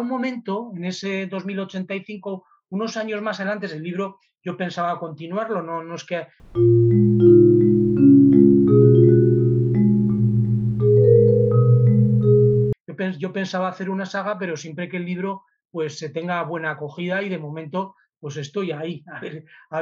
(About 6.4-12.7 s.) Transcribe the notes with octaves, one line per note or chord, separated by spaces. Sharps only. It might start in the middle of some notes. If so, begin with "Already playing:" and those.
A#2 F4
G#3
F4
C#3 D#4
G#3
C#3 C#4
G#3 F4
B2 G#4
F#4
F4
G#3
F#4
B2
G#3
A#2
G#3
A#2 G#4
B4
A#4
G#3
B4
B2
G#3
B2 G#4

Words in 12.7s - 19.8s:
yo, yo pensaba hacer una saga, pero siempre que el libro pues se tenga buena acogida y de momento pues estoy ahí, a ver, a